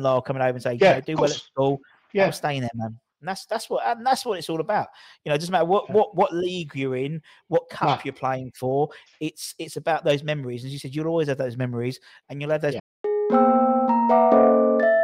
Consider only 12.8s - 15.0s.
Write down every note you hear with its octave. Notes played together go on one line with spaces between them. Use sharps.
G#4
A#3 B3 C5 G5 E6
A#3 A#5
B4 E5 F#5 D6
A#3 C#4 A4 C5 D#5 D6
E5 A6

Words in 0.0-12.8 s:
Lyall coming over and saying, Yeah, you know, do well at school. Yeah. I'm staying there, man. And that's that's what and that's what it's all about. You know, it doesn't matter what what what league you're in, what cup you're playing for. It's it's about those memories. As you said, you'll always have those memories, and you'll have those Yeah.